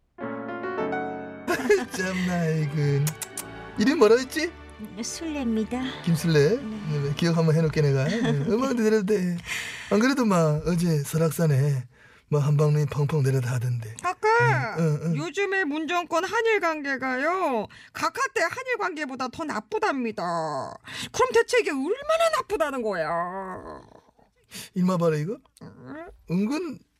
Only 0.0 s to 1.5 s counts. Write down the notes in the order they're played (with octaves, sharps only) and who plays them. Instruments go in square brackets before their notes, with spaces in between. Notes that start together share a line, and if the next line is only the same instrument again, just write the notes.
[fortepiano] A#2 A3 C#4 F4
F4
F#4
F#2 C#3 A3 D#4 A4
F#5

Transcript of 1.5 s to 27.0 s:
참나, 이거. 이름 뭐라 했지? 술래입니다. 김술래? 기억 한번 해놓게 내가. 음악도 내려도 돼. 안 그래도 막 어제 설악산에 뭐 한방눈이 펑펑 내려다 하던데. 아까 응, 응. 요즘의 문정권 한일 관계가요 각하 때 한일 관계보다 더 나쁘답니다. 그럼 대체 이게 얼마나 나쁘다는 거야? 이마 봐라 이거. 은근